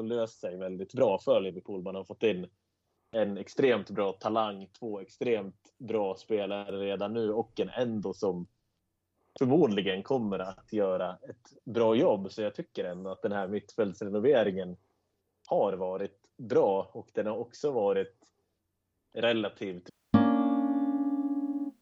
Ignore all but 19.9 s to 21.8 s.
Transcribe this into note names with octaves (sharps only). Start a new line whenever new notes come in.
A#3 C#4 D4